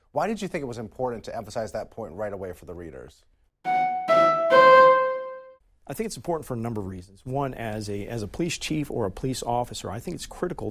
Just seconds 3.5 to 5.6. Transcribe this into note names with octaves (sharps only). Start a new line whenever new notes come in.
F#5
E5
C5